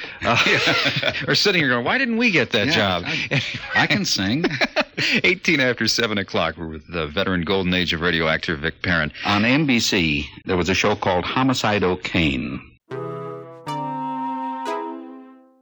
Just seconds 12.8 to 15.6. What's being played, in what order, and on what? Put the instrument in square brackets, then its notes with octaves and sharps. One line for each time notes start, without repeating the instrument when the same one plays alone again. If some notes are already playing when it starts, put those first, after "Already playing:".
[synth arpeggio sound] C3 [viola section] E3 [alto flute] G#4
[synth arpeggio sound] D3 D5 [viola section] C4 [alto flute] A#5
[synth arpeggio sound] E4 G#4 B4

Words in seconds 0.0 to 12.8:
Uh, we're sitting here going, why didn't we get that Yeah, job? I can sing. 18 after 7 o'clock. We're with the veteran golden age of radio actor Vic Perrin. On NBC, there was a show called Homicide O'Kane.